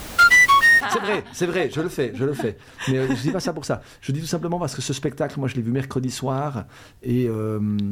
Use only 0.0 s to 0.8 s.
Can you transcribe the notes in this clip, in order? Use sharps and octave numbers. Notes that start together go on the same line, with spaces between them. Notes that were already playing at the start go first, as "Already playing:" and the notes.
F6
B6
C#6
A#6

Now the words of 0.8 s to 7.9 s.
C'est vrai, c'est vrai, je le fais, je le fais. Mais je dis pas ça pour ça. Je dis tout simplement parce que ce spectacle, moi, je l'ai vu mercredi soir et euh,